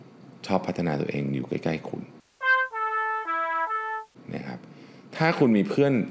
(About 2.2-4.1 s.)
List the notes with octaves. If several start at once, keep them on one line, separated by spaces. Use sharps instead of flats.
C5
A4
E4
A4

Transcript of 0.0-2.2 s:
ชอบพัฒนาตัวเองอยู่ใกล้ๆคุณ